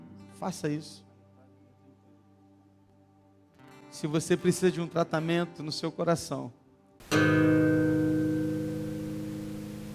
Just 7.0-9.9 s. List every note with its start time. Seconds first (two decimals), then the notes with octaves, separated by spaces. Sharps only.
7.11 G#2 B2 D#3 E5